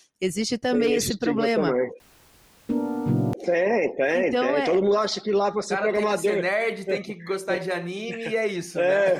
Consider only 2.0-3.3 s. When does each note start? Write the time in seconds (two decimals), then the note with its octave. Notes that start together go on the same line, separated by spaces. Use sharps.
2.69 A#3 B3 D4 A#4
3.06 A#2 C#3 F#3 A#3 D4 E4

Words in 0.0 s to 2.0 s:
Existe também esse, esse problema. Também.